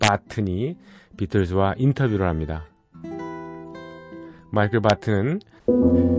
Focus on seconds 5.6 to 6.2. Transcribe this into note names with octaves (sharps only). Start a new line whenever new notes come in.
B3
F2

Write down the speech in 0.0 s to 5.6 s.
바튼이 비틀즈와 인터뷰를 합니다. 마이클 바튼은